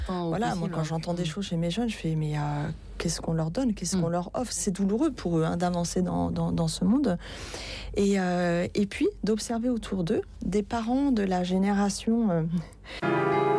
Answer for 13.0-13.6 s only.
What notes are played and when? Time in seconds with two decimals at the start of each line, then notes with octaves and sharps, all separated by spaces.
13.02 C#3 E3 G3 F4
13.16 G4
13.32 G#4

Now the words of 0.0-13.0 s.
voilà, moi quand j'entends des choses chez mes jeunes, je fais mais qu'est-ce qu'on leur donne, qu'est-ce qu'on mm. leur offre? C'est douloureux pour eux hein, d'avancer dans, dans, ce monde. Et, euh, et puis d'observer autour d'eux des parents de la génération euh,